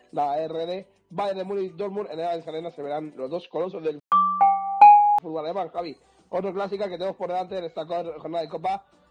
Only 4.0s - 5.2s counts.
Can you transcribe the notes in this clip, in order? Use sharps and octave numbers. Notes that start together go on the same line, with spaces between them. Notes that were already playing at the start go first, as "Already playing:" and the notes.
D6
G5
G#5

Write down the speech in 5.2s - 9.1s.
fútbol alemán, Javi. Otro clásica que tenemos por delante en esta jornada de Copa.